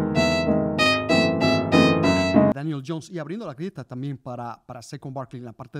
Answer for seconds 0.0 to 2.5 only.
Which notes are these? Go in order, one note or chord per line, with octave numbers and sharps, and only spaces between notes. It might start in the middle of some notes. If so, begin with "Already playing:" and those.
Already playing: E2 D#3 G#3
E2 E5
D#3 G#3
G#1 D#5
F#2 E3 A3 C4 E5
G#1 E5
F#2 E3 A3 C4 D#5
F#2 E5
C#3 G#3 D#4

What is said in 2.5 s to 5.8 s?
Daniel Jones y abriendo la grieta también para, para Second Barkley en la parte